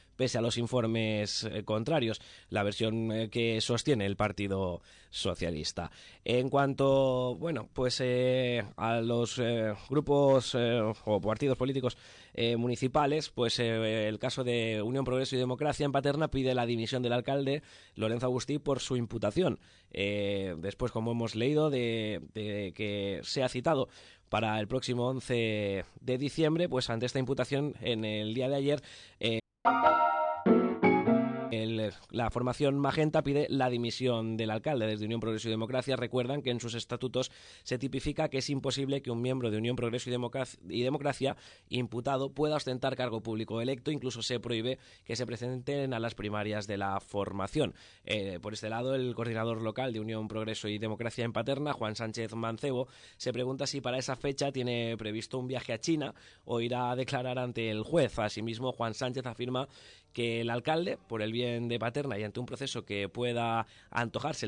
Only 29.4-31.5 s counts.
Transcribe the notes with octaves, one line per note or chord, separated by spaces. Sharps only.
F5 F#5 A#5 D6 D#6 F6
D#5 F5 G5 A#5 E6 F6
F#3 A#3 B3 E4 A4
G#2 C3 F#3 G#4 G#5 C#7
C3 A#3 E5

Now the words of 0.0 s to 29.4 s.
pese a los informes eh, contrarios, la versión eh, que sostiene el Partido Socialista. En cuanto, bueno, pues eh, a los grupos o partidos políticos municipales, pues el caso de Unión Progreso y Democracia en Paterna pide la dimisión del alcalde Lorenzo Agustí por su imputación. después, como hemos leído, de, de que se ha citado para el próximo 11 de diciembre, pues ante esta imputación, en el día de ayer,